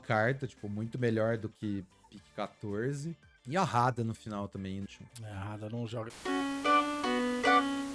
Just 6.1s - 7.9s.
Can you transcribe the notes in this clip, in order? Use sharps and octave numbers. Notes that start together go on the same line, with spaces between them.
C#4 F#4
D4 B4 D5 F#5
B3 F#4
C#4 B4 D5 F#5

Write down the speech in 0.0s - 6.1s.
carta, tipo, muito melhor do que pick 14. E a Rada no final também. tipo. É, não joga.